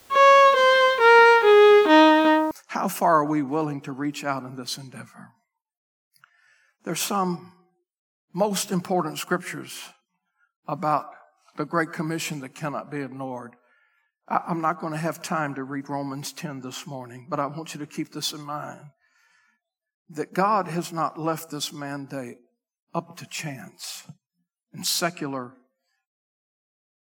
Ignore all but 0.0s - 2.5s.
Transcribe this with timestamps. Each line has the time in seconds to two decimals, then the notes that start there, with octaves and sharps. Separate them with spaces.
0.12 C#5
0.56 C5
1.01 A#4
1.44 G#4
1.88 D#4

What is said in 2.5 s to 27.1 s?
how far are we willing to reach out in this endeavor? There's some most important scriptures about the Great Commission that cannot be ignored. I'm not going to have time to read Romans 10 this morning, but I want you to keep this in mind that God has not left this mandate up to chance and secular